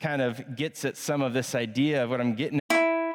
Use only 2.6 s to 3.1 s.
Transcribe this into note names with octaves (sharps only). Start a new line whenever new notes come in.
E4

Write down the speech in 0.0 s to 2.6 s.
kind of gets at some of this idea of what I'm getting